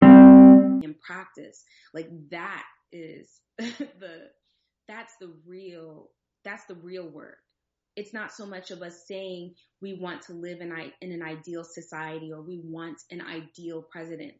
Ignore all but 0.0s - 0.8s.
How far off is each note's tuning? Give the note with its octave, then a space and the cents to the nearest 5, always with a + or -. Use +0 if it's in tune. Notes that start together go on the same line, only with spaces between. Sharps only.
G3 +0 C4 +0